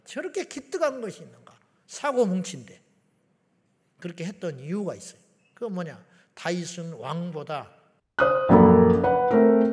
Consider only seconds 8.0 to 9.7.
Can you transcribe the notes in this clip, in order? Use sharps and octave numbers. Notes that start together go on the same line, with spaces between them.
C5 D#6 F#6
A#1 F#2 A#3 A4 B5
B4 F#5
A3 C4 A#4